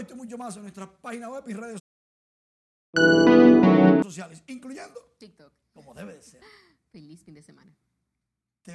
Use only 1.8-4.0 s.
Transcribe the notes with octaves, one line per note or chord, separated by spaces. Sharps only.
B1 G2 E3 F#6
B3
D#3 F#3 A3 C#4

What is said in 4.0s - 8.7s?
sociales, incluyendo TikTok. Como debe de ser. Feliz fin de semana. Te